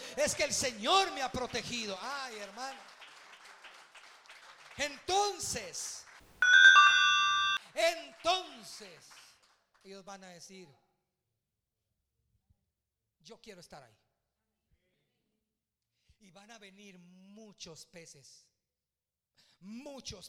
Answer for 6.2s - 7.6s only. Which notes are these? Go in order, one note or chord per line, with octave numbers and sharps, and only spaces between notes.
F#6
G6
G6
D6
F#6